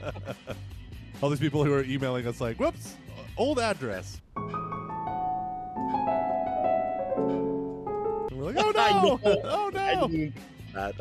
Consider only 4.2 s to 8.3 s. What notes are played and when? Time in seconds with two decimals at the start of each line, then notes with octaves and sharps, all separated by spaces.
4.36 A2 E3 G#3 C#6
4.54 D#6
4.72 C#6
4.89 A5
5.07 F#5
5.76 C3 F#3 A3 A5
5.94 G#5
6.07 E5
6.11 F#5
6.30 E5
6.46 F#5
6.56 D#5
6.64 E5
6.99 C#5
7.09 C5
7.17 C#3 F#3 A3 A4
7.87 G#4
8.04 A4